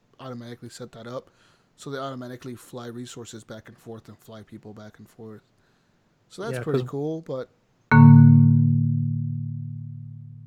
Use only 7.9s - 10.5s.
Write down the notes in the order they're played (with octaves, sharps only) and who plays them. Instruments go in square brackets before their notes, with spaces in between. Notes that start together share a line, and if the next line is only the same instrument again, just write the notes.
[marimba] A2 D3 A#3